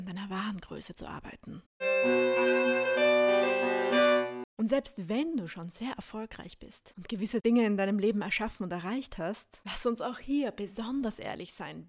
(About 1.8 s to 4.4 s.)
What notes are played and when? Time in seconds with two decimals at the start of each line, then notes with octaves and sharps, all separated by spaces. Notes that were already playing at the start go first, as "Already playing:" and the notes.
Already playing: G3 C5
2.03 B2
2.33 B2
2.65 B2
2.85 C5
2.96 B2 D5
3.28 G3
3.43 C5
3.59 B2
3.80 C5
3.90 B2 D5
4.21 B2